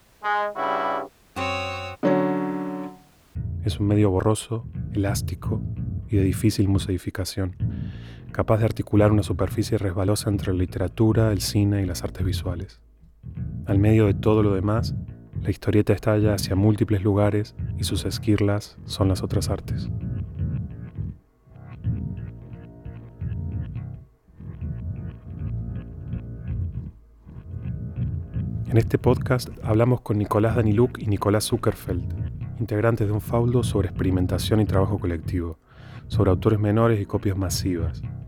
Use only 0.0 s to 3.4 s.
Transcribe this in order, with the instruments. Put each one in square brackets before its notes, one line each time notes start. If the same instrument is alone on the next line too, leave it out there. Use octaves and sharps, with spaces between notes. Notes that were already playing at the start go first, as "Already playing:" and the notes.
[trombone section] G#3
G2 C#3 G3 E4 F#4
[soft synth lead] F#2 [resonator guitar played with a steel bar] C4 F#4 [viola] C#5 [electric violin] D#6 E6
[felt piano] D3 F#3 C#4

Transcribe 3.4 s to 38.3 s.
Es un medio borroso, elástico y de difícil museificación, capaz de articular una superficie resbalosa entre la literatura, el cine y las artes visuales. Al medio de todo lo demás, la historieta estalla hacia múltiples lugares y sus esquirlas son las otras artes. En este podcast hablamos con Nicolás Daniluk y Nicolás Zuckerfeld, integrantes de un faudo sobre experimentación y trabajo colectivo, sobre autores menores y copias masivas,